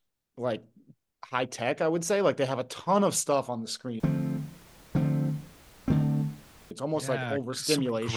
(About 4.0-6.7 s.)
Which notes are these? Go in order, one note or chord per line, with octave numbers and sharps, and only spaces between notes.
D3 F3 A3 C4
D3 F3 A3 C4
D3 F3 A3 C4